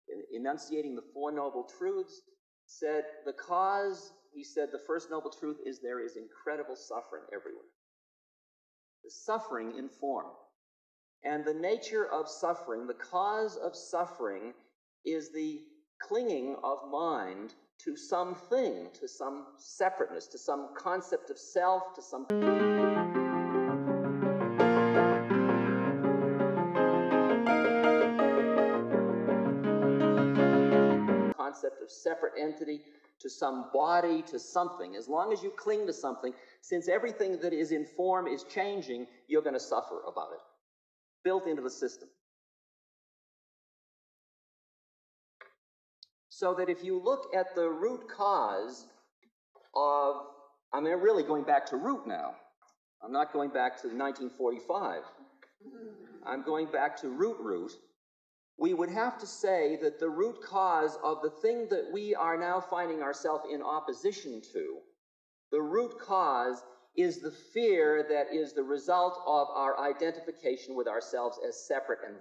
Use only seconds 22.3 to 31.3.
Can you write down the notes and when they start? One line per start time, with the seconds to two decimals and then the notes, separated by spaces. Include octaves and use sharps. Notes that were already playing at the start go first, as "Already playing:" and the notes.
Already playing: G#3
22.42 D#4 G4
22.60 G#3
22.78 D#4
22.83 G4
22.96 F3
23.14 C4 G4
23.33 F3
23.51 C4 G4
23.68 C#3
23.87 G3 C#4
24.04 C#3
24.22 G3 C#4
24.40 A#2
24.58 F3 A#3 F4
24.77 A#2
24.94 F3 A#3 F4
25.12 A#2
25.30 G3 C4
25.49 A#2
25.67 G3 C4
25.85 C#3
26.03 G3 C#4 G#4
26.21 C#3
26.39 G3 C#4 G#4
26.57 F3
26.75 C4 D#4 G#4 C5
26.93 F3
27.11 C4 D#4 G#4 C5
27.29 A#3
27.46 D#4 A#4 F5
27.64 A#3
27.83 D#4 A#4 F5
28.01 A#3
28.19 C#4 G#4 D#5
28.37 A#3
28.56 C#4 G#4 D#5
28.74 A#2
28.91 G3 A#3 C#4
29.09 A#2
29.27 G3 A#3 C#4
29.45 C#3
29.64 G#3 D#4
29.82 C#3
30.00 G#3 D#4
30.17 C#3
30.35 G#3 C#4 F4
30.53 C#3
30.71 G#3 C#4 F4
30.90 G#2
31.08 G3 A#3 C#4